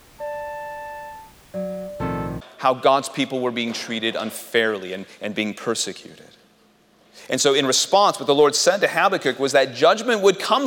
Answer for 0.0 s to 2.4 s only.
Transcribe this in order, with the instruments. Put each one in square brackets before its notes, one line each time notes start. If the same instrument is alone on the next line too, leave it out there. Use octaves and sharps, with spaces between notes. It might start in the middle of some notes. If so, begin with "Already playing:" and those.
[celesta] D5 [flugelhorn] A5
[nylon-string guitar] F#3 [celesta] D5
[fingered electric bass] B1 C4 [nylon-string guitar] A2 D#3 F3 [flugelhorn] A4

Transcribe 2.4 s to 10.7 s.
how God's people were being treated unfairly and, and being persecuted. And so, in response, what the Lord said to Habakkuk was that judgment would come